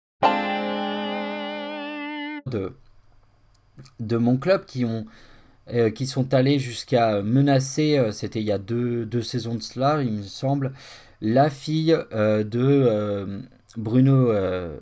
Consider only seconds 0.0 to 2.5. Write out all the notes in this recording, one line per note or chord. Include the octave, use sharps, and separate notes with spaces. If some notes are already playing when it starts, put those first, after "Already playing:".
D3 G#3 C4 D4 F4 A5